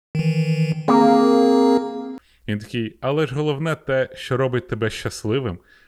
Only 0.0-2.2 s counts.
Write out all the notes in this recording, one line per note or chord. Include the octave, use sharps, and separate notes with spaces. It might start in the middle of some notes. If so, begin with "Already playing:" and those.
D#3 E3
A#3 C4 G#4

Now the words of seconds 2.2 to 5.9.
І він такий, але ж головне те, що робить тебе щасливим.